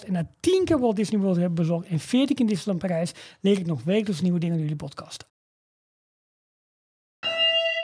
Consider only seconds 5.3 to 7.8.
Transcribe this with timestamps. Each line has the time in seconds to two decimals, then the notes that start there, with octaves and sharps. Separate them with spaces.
7.24 E5 F7